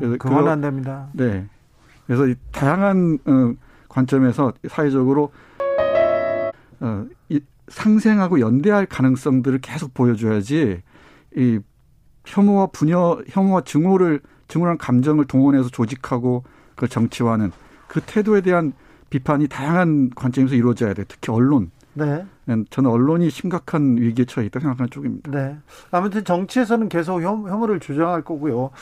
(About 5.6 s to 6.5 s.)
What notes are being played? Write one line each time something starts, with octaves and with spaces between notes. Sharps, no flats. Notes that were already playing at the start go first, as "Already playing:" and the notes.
Already playing: C#5
D#5
E5